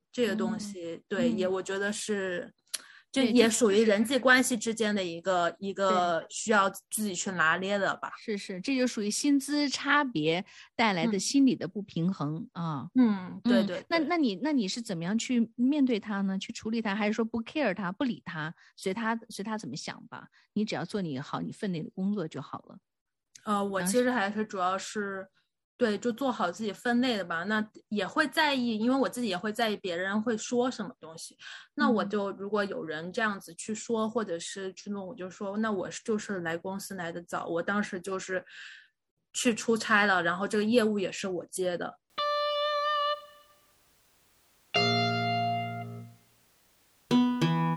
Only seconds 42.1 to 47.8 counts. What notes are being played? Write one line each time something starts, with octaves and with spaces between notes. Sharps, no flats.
D5
A#1 F5
B3
E3